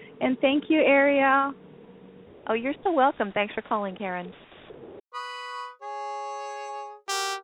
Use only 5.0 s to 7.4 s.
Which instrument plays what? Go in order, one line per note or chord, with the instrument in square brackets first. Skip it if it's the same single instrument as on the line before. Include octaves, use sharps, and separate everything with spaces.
[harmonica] B4 C#6 D#6
G#4 C#5
[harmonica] F#4 A#4 [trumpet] G4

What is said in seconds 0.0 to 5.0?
And thank you, Ariel. Oh, you're so welcome. Thanks for calling, Karen.